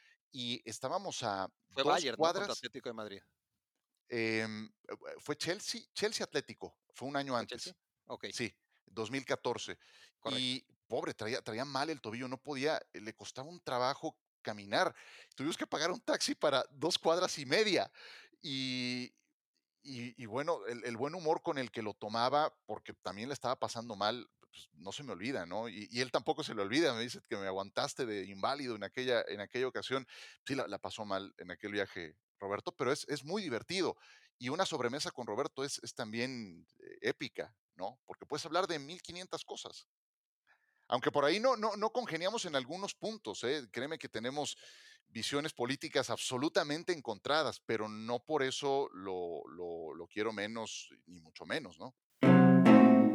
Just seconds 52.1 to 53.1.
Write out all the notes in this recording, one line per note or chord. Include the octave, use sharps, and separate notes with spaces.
C3 D#3 F#3
A#2 A3 C4 D#4 F#4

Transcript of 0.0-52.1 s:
y estábamos a Fue dos Bayern, cuadras. Atlético de Madrid. em, eh, fue Chelsea, Chelsea Atlético, fue un año ¿Fue antes. Chelsea? Sí, 2014. correcto. Y pobre, traía, traía mal el tobillo, no podía, eh, le costaba un trabajo caminar. Tuvimos que pagar un taxi para dos cuadras y media. Y, y, y bueno, el, el buen humor con el que lo tomaba, porque también le estaba pasando mal, pues, no se me olvida, ¿no? Y, y él tampoco se le olvida, me dice que me aguantaste de inválido en aquella, en aquella ocasión. Sí, la, la pasó mal en aquel viaje, Roberto, pero es, es muy divertido. Y una sobremesa con Roberto es, es también eh, épica, ¿no? Porque puedes hablar de 1500 cosas. Aunque por ahí no, no, no congeniamos en algunos puntos, ¿eh? créeme que tenemos visiones políticas absolutamente encontradas, pero no por eso lo, lo, lo quiero menos, ni mucho menos, ¿no?